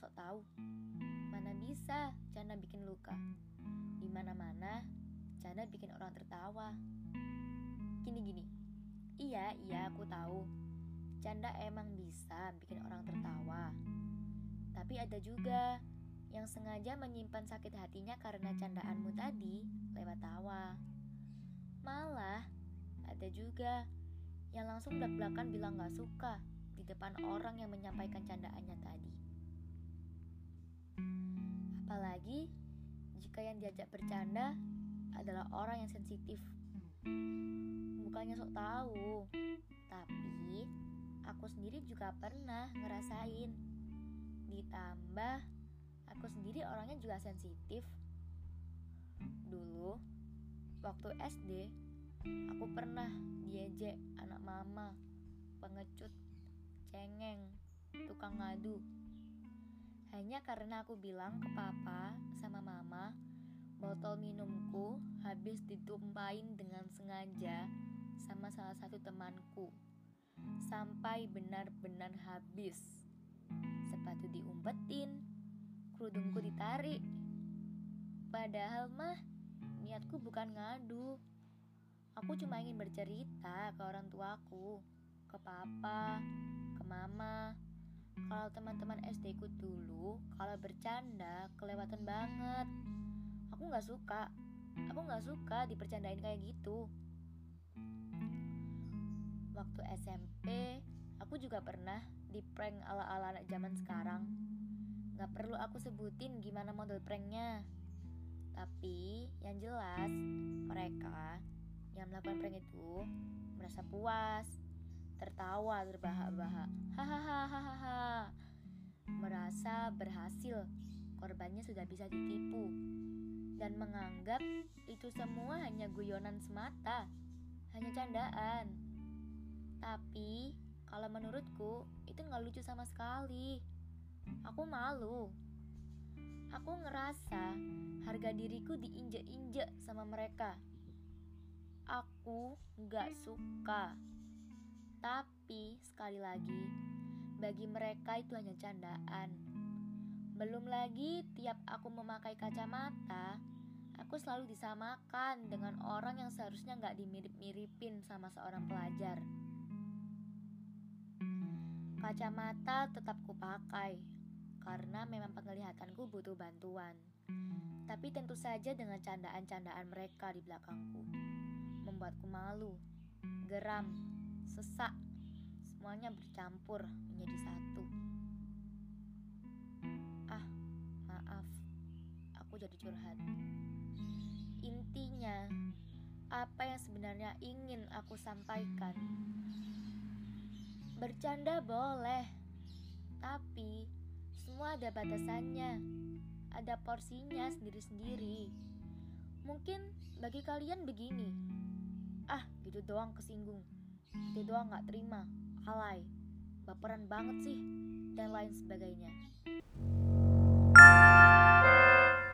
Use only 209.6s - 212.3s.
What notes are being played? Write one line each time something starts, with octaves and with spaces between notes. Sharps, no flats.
F#1
F4 G4 A5 F6 A6
A2 B3 C5